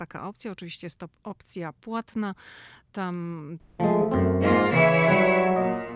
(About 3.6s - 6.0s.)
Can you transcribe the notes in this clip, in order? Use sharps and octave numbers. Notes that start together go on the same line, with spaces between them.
F3 G#3 A3
F#2 C4
G#2 A#3 F4
C#3 E3 E4 C#5
F#3 G3 B4
A#2 D#5